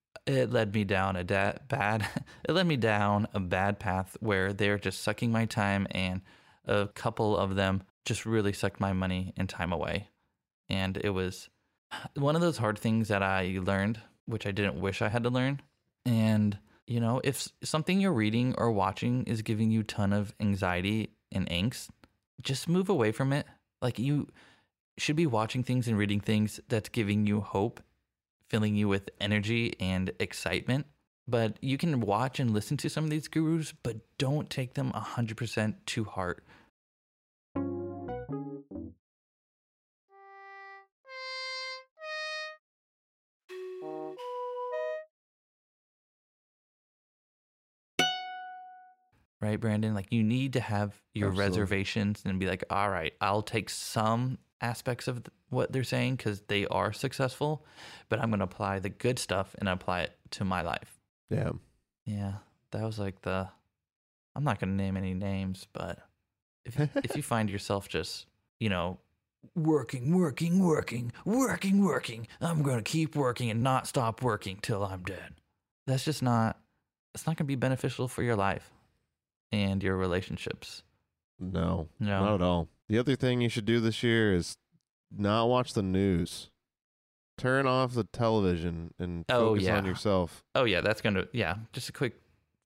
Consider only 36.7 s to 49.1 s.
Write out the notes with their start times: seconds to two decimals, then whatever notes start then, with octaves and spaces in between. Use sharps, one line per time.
37.55 G2 F3 C#4 F4
38.08 B1 B4 F#5
38.29 D3 C#4 G#4
38.71 E2 G2
40.11 G4
41.07 C5
41.99 D#5
43.49 F#4
43.82 D#3
44.18 B4 B5
44.72 D#5
47.99 F#5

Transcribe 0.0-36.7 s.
it led me down a da- bad it led me down a bad path where they're just sucking my time and a couple of them just really sucked my money and time away. And it was one of those hard things that I learned which I didn't wish I had to learn. And you know if something you're reading or watching is giving you a ton of anxiety and angst just move away from it like you should be watching things and reading things that's giving you hope filling you with energy and excitement. But you can watch and listen to some of these gurus, but don't take them 100% to heart.